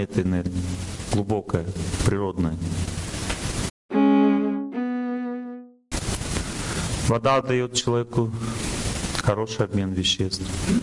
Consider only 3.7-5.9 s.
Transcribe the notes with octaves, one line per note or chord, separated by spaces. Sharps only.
G#3 C#4
B3